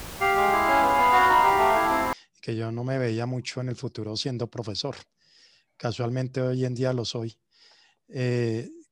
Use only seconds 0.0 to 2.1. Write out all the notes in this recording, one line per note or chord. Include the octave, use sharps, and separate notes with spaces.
G4 F5
G#3
E4
C#4
B3
B3
F#4
D#4
G4
A3
E4
C4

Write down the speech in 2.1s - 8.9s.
y que yo no me veía mucho en el futuro siendo profesor casualmente hoy en día lo soy. Eh,